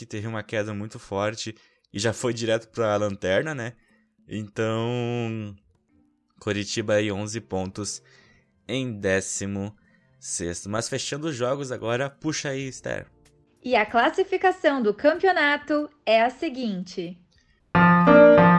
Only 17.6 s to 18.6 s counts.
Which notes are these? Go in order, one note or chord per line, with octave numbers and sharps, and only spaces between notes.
F3
A#3 D4
F3